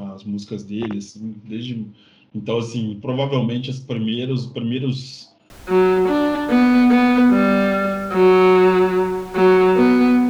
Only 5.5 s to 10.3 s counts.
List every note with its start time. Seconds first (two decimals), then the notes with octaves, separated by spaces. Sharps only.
5.69 F#3
6.08 D4
6.50 B3
6.91 B3
7.31 G3
8.13 F#3
9.36 F#3
9.76 B3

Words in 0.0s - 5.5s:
As músicas dele, assim, desde. Então, assim, provavelmente as primeiros, primeiros,